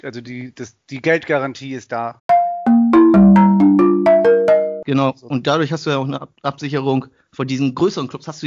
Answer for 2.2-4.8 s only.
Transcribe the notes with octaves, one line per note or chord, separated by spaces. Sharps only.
F5
A#3
E4
G3
A#5
D4
F4
E5
A#4
D#5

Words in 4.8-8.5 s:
Genau. So. Und dadurch hast du ja auch eine Ab Absicherung von diesen größeren Clubs, hast du